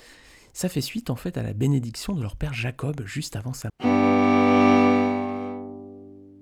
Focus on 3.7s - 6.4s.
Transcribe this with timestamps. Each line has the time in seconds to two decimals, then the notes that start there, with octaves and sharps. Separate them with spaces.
3.81 G2 B3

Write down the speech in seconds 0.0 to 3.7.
Ça fait suite en fait à la bénédiction de leur père Jacob juste avant sa